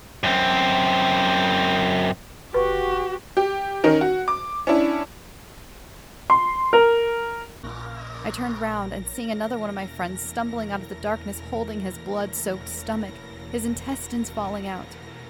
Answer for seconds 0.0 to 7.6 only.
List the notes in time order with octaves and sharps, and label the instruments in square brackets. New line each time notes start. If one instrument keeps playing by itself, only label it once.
[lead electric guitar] F#2 C4
[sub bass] F#1 [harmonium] F#4 [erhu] G4 [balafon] B4
[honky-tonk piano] G4
D#3 C#4 D#4 A#4
F#4
D6
C#4 D4 E4
[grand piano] C6
A#4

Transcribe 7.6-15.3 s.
I turned round and seeing another one of my friends stumbling out of the darkness holding his blood soaked stomach, his intestines falling out.